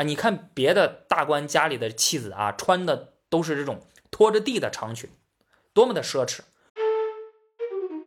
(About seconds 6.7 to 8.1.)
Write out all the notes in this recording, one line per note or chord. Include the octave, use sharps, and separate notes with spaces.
A4
A#4
G4
F#4
D#4